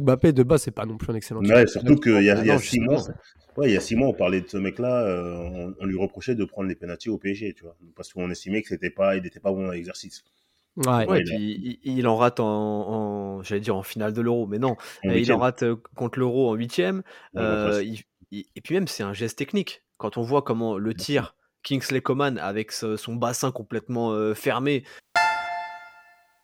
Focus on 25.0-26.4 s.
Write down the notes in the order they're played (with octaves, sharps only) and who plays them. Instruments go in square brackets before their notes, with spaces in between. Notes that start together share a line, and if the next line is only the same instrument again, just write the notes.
[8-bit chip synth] F5 A5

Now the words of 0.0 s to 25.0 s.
Mbappé de base c'est pas non plus un excellent. Ouais, surtout qu'il y a, il y a six mois, ouais, il y a six mois on parlait de ce mec-là, euh, on, lui reprochait de prendre les penalty au PSG, tu vois, parce qu'on estimait que c'était pas, il était pas bon dans l'exercice. Ouais, ouais puis il, en rate en, en j'allais dire en finale de l'Euro, mais non, il en rate euh, contre l'Euro en huitième. Euh, et puis même c'est un geste technique. Quand on voit comment le tir Kingsley Coman avec son bassin complètement euh, fermé.